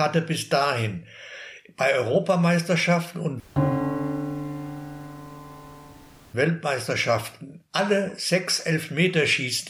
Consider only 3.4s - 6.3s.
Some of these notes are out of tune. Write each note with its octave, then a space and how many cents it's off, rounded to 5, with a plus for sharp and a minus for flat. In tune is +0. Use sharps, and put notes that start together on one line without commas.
D3 +0 C#4 -40 G5 -10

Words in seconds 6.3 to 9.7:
Weltmeisterschaften alle sechs Elfmeterschießen,